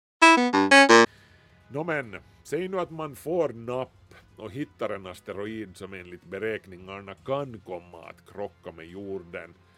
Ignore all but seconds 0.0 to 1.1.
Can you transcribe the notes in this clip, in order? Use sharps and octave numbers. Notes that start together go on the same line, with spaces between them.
E4
B3
G2
C#4
A#2